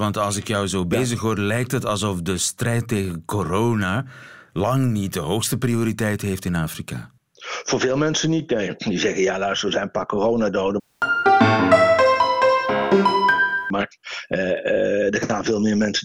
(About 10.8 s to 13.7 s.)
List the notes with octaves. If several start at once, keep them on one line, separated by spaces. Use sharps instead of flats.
F6
G4
A2
F#2
E5
C5
B5
C5
C#2
G3
B5
G6